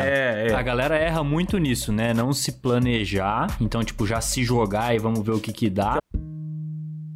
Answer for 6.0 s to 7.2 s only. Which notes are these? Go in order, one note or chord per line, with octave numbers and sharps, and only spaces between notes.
D#3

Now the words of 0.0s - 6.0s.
É, é. A galera erra muito nisso, né? Não se planejar, então, tipo, já se jogar e vamos ver o que que Porque dá.